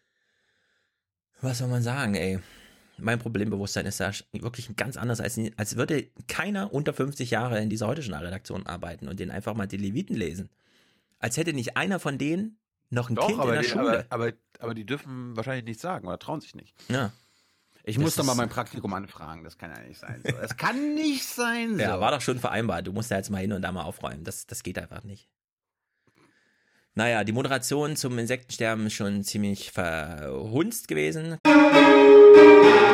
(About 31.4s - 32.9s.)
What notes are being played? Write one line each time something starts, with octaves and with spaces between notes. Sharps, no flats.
C#4 D4
C#4 D#4 G#4
D4 D#4 G4
A2 G#3